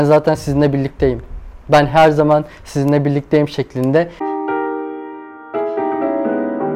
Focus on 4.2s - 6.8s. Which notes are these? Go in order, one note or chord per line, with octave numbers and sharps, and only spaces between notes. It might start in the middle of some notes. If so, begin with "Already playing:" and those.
Already playing: D#4 G4
G4 A#4
E4 G#4
D#4 G4
D#4
C#4 E4
G#3 B3
D#3 G3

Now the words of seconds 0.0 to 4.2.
zaten sizinle birlikteyim. Ben her zaman sizinle birlikteyim şeklinde.